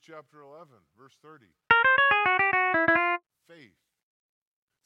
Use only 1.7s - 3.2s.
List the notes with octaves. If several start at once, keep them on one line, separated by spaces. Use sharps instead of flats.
A#4
C5
C#5
G#4
F#4
G4
F#4
E4
E4
F4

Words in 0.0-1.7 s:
chapter 11, verse 30.